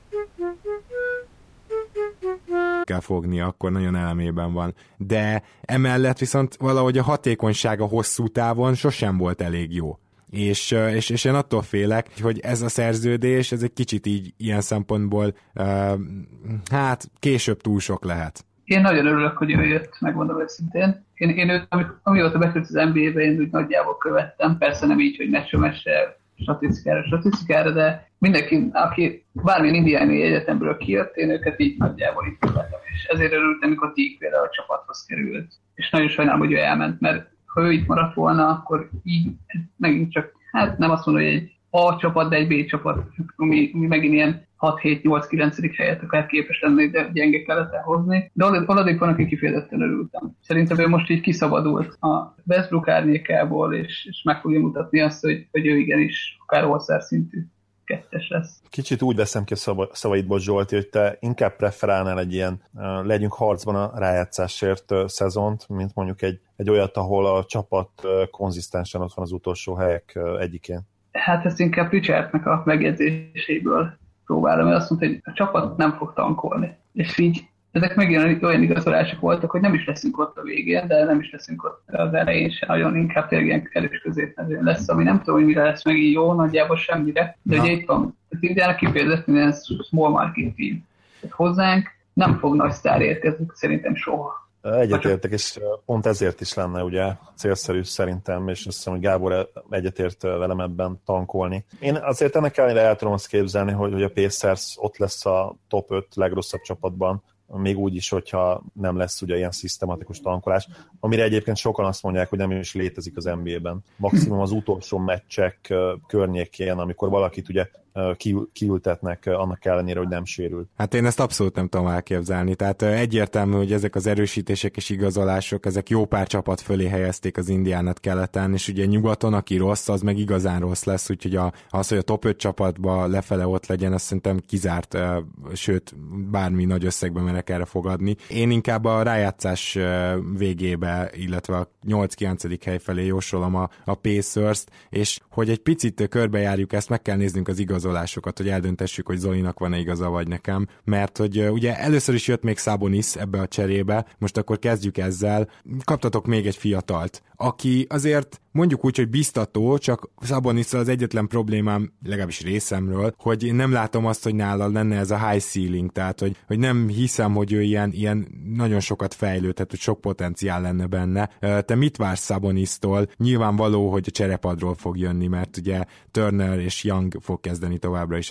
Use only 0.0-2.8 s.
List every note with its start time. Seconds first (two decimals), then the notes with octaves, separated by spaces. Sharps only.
0.12 G#4
0.38 F4
0.65 G#4
0.91 B4
1.70 A4
1.96 G#4
2.22 F#4
2.49 F4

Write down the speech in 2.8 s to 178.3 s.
kell fogni, akkor nagyon elemében van. De emellett viszont valahogy a hatékonysága hosszú távon sosem volt elég jó. És, és, és én attól félek, hogy ez a szerződés, ez egy kicsit így ilyen szempontból, hát később túl sok lehet. Én nagyon örülök, hogy ő jött, megmondom őszintén. Én, én őt, amióta bekerült az NBA-be, én úgy nagyjából követtem, persze nem így, hogy meccsömesre, statisztikára, statisztikára, de mindenki, aki bármilyen indiáni egyetemről kijött, én őket így nagyjából itt követem. És ezért örültem, amikor Tík például a csapathoz került. És nagyon sajnálom, hogy ő elment, mert ha ő itt maradt volna, akkor így megint csak, hát nem azt mondom, hogy egy A csapat, de egy B csapat, ami, ami megint ilyen 6-7-8-9. helyet akár képes lenni, de gyenge kellett elhozni. De Oladik van, aki kifejezetten örültem. Szerintem ő most így kiszabadult a Westbrook árnyékából, és, és meg fogja mutatni azt, hogy, hogy ő igenis akár ország szintű kettes lesz. Kicsit úgy veszem ki a szavaidból, Zsolti, hogy te inkább preferálnál egy ilyen legyünk harcban a rájátszásért szezont, mint mondjuk egy, egy olyat, ahol a csapat konzisztensen ott van az utolsó helyek egyikén. Hát ezt inkább Richardnek a megjegyzéséből próbálom, mert azt mondta, hogy a csapat nem fog tankolni. És így ezek megint olyan igazolások voltak, hogy nem is leszünk ott a végén, de nem is leszünk ott az elején se, nagyon inkább tényleg ilyen elős középmezőn lesz, ami nem tudom, hogy mire lesz meg így jó, nagyjából semmire, de ugye itt van, az Indiának kifejezetten ilyen small market team. Tehát hozzánk nem fog nagy sztár érkezni szerintem soha. Egyetértek, és pont ezért is lenne ugye célszerű szerintem, és azt hiszem, hogy Gábor egyetért velem ebben tankolni. Én azért ennek ellenére el tudom azt képzelni, hogy, hogy a Pacers ott lesz a top 5 legrosszabb csapatban, még úgy is, hogyha nem lesz ugye ilyen szisztematikus tankolás, amire egyébként sokan azt mondják, hogy nem is létezik az NBA-ben. Maximum az utolsó meccsek környékén, amikor valakit ugye kiültetnek annak ellenére, hogy nem sérült. Hát én ezt abszolút nem tudom elképzelni. Tehát egyértelmű, hogy ezek az erősítések és igazolások, ezek jó pár csapat fölé helyezték az indiánat keleten, és ugye nyugaton, aki rossz, az meg igazán rossz lesz, úgyhogy a, az, hogy a top 5 csapatba lefele ott legyen, azt szerintem kizárt, sőt, bármi nagy összegben merek erre fogadni. Én inkább a rájátszás végébe, illetve a 8-9. hely felé jósolom a, a Pacers-t, és hogy egy picit körbejárjuk ezt, meg kell néznünk az igazolásokat, hogy eldöntessük, hogy Zolinak van-e igaza vagy nekem, mert hogy ugye először is jött még Szabonis ebbe a cserébe, most akkor kezdjük ezzel, kaptatok még egy fiatalt, aki azért mondjuk úgy, hogy biztató, csak Szabonisszal az egyetlen problémám, legalábbis részemről, hogy én nem látom azt, hogy nála lenne ez a high ceiling, tehát hogy, hogy nem hiszem, hogy ő ilyen, ilyen nagyon sokat fejlő, tehát hogy sok potenciál lenne benne. Te mit vársz Szabonisztól? Nyilvánvaló, hogy a cserepadról fog jönni, mert ugye Turner és Young fog kezdeni továbbra is,